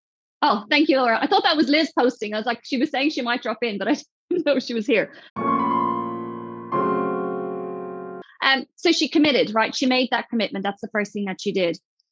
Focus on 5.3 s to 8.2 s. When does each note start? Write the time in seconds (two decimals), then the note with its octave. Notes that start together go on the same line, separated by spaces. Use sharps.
5.36 A#2 F3 A3 C#4 C#6
5.48 C6
5.59 B5
5.71 C6
6.72 C#3 F#3 A3 C4 C6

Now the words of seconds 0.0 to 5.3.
Oh, thank you, Laura. I thought that was Liz posting. I was like, she was saying she might drop in, but I didn't know she was here.